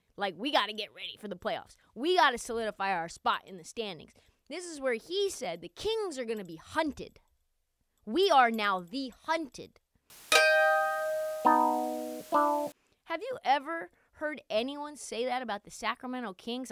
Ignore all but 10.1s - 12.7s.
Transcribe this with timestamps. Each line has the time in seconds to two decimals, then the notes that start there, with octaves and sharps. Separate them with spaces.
10.32 D#5 G5
11.45 B3 D#4 A5
12.32 D4 E4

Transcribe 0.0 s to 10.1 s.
like we got to get ready for the playoffs. We got to solidify our spot in the standings. This is where he said the Kings are going to be hunted. We are now the hunted.